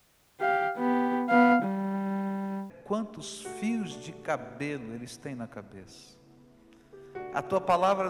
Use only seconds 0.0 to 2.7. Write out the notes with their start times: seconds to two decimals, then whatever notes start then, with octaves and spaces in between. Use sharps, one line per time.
0.40 G4 F5
0.77 B3 G4
1.29 B3 F5
1.63 G3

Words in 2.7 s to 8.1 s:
quantos fios de cabelo eles têm na cabeça. A tua palavra